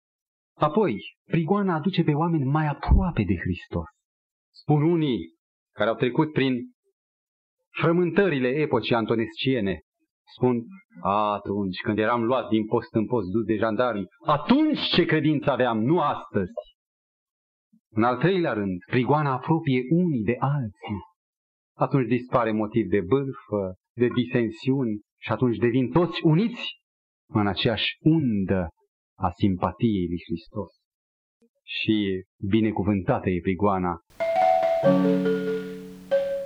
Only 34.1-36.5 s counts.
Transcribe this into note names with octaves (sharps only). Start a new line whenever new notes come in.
E5
F#5
E5
E5
D3 F#3 C#4 C#5
A4
A4
A4
C#5